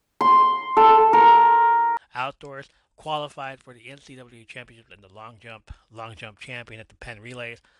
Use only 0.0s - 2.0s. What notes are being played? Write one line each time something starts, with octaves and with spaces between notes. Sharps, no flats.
C6
A4
A#4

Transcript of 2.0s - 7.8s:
Outdoors qualified for the NCAA championship in the long jump, long jump champion at the Penn Relays,